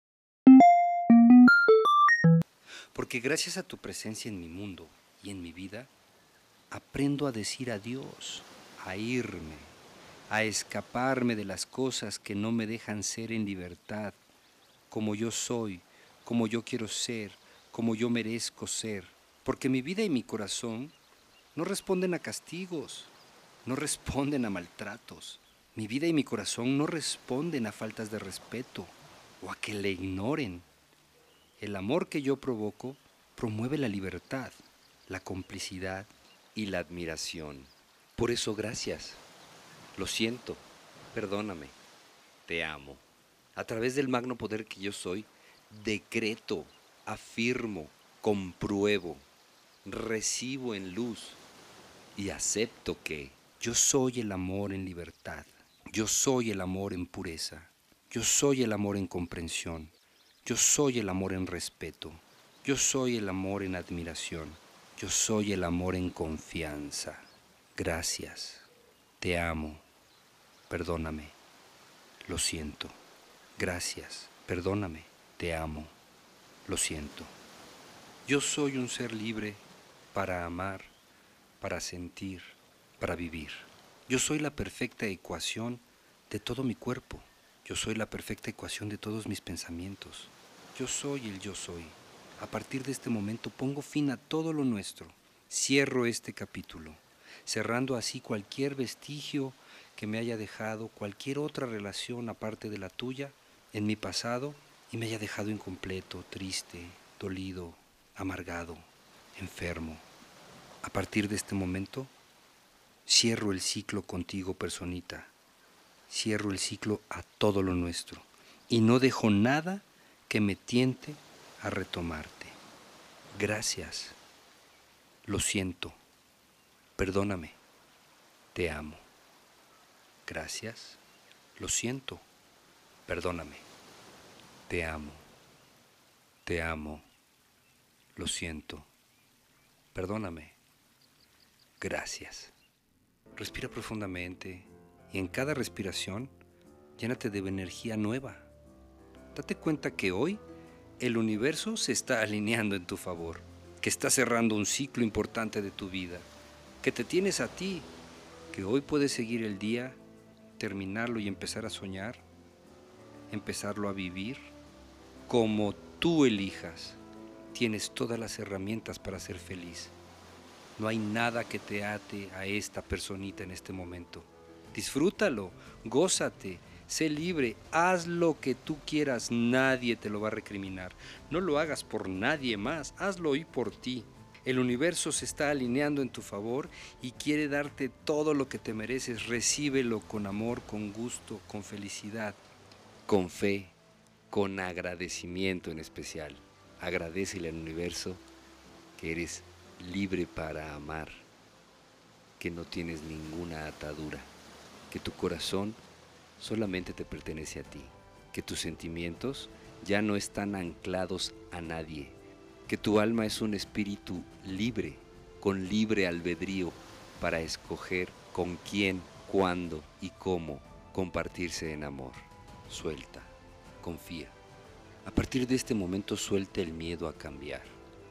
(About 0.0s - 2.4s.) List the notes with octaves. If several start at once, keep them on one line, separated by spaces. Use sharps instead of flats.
C4
F5
A#3
B3
F6
A4
D6
A#6
E3